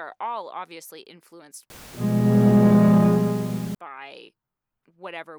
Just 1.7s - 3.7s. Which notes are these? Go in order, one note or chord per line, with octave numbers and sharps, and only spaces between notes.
B2 F3 G3 G#3